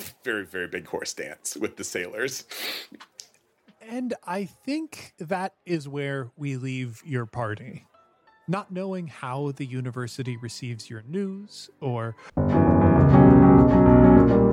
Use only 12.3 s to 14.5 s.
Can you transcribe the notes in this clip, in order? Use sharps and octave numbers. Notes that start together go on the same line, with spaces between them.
G1
F#2 E3
G1
F#2 E3
C#2
B2 F#3 C#4 G4
C#2
B2 F#3 C#4 G4
B1
B2 F#3 C#4
B1
B2 F#3 C#4
A#2
G3 A#3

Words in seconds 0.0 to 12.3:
very, very big horse dance with the sailors. And I think that is where we leave your party not knowing how the university receives your news or